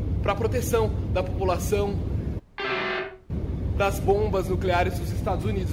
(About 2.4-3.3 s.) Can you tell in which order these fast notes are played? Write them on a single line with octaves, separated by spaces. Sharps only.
G4 E5 F#4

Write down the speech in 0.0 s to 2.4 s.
para proteção da população